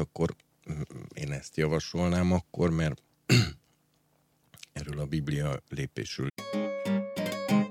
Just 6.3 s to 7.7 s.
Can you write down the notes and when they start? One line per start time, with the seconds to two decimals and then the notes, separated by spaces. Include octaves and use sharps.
6.38 C#5
6.53 C3 D#3 G#3
6.85 A#2 G3 A#3
7.16 G2 F3 A#3 D#5
7.26 C5
7.32 C#5
7.48 C3 D#3 G#3 C5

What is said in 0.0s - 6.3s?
akkor én ezt javasolnám akkor, mert erről a Biblia lépésről